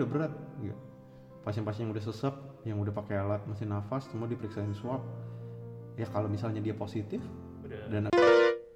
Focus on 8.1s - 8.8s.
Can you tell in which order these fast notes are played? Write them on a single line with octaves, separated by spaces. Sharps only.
F4 B4 D5 A#4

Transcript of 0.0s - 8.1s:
udah berat, gitu pasien-pasien yang udah sesek, yang udah pakai alat mesin nafas, semua diperiksain swab. Ya kalau misalnya dia positif udah dan